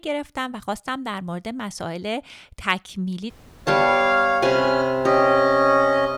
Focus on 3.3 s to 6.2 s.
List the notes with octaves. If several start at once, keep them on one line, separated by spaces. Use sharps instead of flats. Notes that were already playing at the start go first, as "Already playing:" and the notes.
G3 B3 C#5 F5 A5
C3 C#4 B4 G#5 F6
C#4 G4 D#5